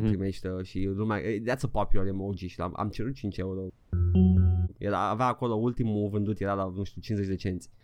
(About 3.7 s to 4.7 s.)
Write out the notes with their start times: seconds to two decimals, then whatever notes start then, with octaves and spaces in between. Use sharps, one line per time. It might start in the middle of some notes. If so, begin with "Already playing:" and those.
3.93 F2
4.15 F#3
4.37 F2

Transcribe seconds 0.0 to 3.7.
mm-hmm. primește și lumea, that's a popular emoji și l-am, am cerut 5 euro.